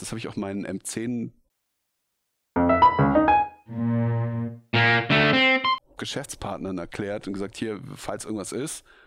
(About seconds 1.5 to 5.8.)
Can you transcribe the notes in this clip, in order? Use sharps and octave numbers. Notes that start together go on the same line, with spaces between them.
F2
E5
B5
C#2
D#4
G#5
A#2
A#2 A#3
D3 A3
C4
C6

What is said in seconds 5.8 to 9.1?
Geschäftspartnern erklärt und gesagt, hier, falls irgendwas ist,